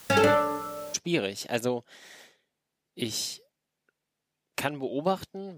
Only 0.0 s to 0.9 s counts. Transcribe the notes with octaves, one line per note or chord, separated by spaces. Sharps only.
C#4
A4
D4